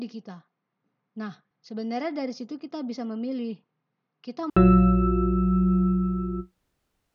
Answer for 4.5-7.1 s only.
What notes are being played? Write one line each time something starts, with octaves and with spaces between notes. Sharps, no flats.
A#1 F#3 F4 E6